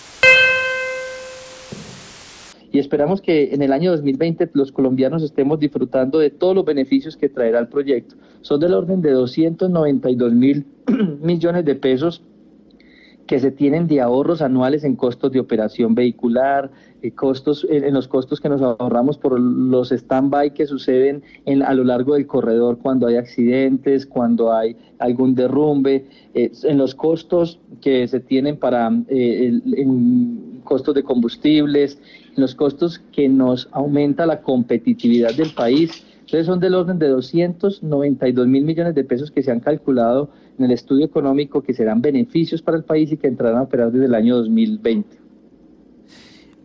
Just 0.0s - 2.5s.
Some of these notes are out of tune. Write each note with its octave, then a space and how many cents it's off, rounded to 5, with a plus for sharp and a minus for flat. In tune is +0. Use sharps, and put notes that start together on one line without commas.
C5 -20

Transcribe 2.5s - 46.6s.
y esperamos que en el año 2020 los colombianos estemos disfrutando de todos los beneficios que traerá el proyecto. Son del orden de 292 mil millones de pesos que se tienen de ahorros anuales en costos de operación vehicular, eh, costos en, los costos que nos ahorramos por los stand-by que suceden en, a lo largo del corredor cuando hay accidentes, cuando hay algún derrumbe, en los costos que se tienen para eh, en costos de combustibles, en los costos que nos aumenta la competitividad del país entonces son del orden de 292 mil millones de pesos que se han calculado en el estudio económico que serán beneficios para el país y que entrarán a operar desde el año 2020.